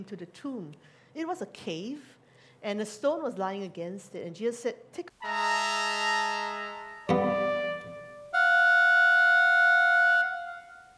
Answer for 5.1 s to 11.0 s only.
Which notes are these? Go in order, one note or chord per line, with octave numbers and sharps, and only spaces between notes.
G#3 E5 A5 A#5
G2 B3 D5
F5 F#5